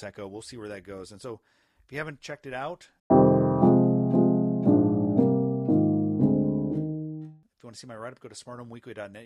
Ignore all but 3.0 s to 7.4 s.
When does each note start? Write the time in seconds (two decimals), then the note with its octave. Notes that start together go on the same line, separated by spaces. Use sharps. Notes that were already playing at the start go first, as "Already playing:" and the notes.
3.10 F2 C3 D#3 G3 C4
3.61 C3 F3 G#3
4.14 C3 F3 G#3
4.65 A#1 G#2 F3 G#3 D4
5.16 C3 G3 A#3
5.68 G#2 D#3 A#3 F4
6.19 D2 D3 G#3 C4
6.71 D#3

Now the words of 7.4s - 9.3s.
if you want to see my write up, go to smarthomeweekly.net.